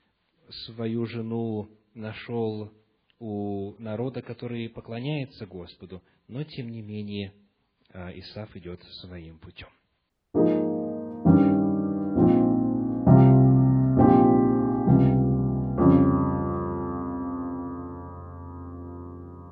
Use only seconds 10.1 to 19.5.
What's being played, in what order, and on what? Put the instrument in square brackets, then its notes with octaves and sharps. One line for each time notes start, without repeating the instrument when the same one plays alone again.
[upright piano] G#2 F3 A#3 D#4 G#4
G2 D#3 G3 C#4
A#1 G#2 F3 C4
C2 C3 G3 C4 F4
A#1 G#2 F3 C4 G4
C#2 C3 G3
F2 C#3 G3 C#4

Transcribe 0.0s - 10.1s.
свою жену нашел у народа, который поклоняется Господу, но тем не менее а, Исаф идет своим путем.